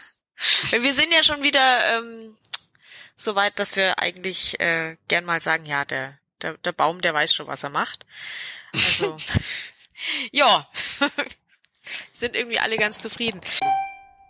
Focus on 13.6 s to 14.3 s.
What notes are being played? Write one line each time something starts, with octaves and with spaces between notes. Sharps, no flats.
G5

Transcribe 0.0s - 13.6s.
wir sind ja schon wieder ähm, so weit, dass wir eigentlich äh, gern mal sagen, ja, der, der, der Baum, der weiß schon, was er macht. Also, ja, sind irgendwie alle ganz zufrieden.